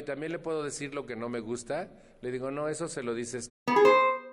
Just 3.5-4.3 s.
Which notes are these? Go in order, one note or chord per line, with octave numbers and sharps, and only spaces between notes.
B3
G#4
C5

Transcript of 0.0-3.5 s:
también le puedo decir lo que no me gusta? Le digo, no, eso se lo dices